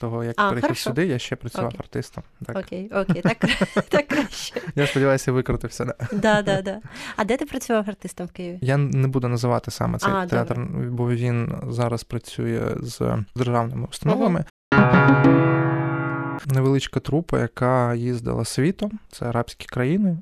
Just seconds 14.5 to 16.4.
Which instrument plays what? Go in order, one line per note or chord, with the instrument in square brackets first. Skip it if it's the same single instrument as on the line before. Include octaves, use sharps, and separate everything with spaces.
[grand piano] C#3
[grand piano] B2 [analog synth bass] G#3
[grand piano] C#3 [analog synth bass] F#3
[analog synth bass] C#4
[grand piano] E3 [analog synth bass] C#4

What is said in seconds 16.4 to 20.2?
Невеличка трупа, яка їздила світом, це арабські країни.